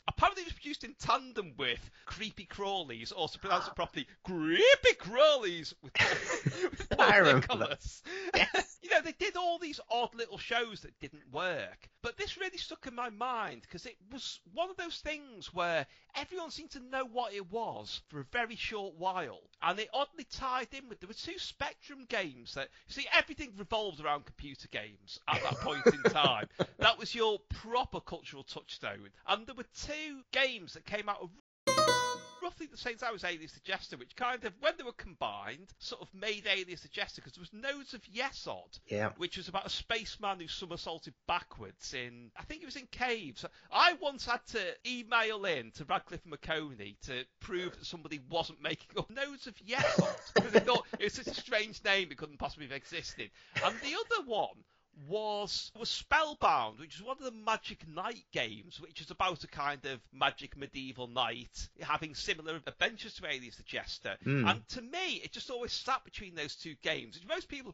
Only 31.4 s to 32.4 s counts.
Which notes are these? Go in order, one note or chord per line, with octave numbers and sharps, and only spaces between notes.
C5
D#5
B4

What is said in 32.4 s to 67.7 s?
roughly the same time as Alias the Jester, which kind of when they were combined sort of made Alias the Jester because there was nodes of Yesod Yeah. which was about a spaceman who somersaulted backwards in, I think it was in caves. I once had to email in to Radcliffe Maconie to prove that somebody wasn't making up nodes of Yesod because they thought it was such a strange name it couldn't possibly have existed. And the other one was was Spellbound, which is one of the Magic Knight games, which is about a kind of magic medieval knight having similar adventures to Alias the Jester. Hmm. And to me, it just always sat between those two games, which most people are